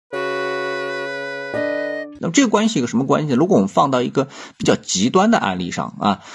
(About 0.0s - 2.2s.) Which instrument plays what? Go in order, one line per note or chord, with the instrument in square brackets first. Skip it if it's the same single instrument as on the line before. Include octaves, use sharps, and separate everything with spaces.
[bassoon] C#3 [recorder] F#4 [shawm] B4
[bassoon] D3 [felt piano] D4 D5 [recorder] D#5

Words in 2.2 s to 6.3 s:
那么这个关系有什么关系呢？如果我们放到一个比较极端的案例上啊，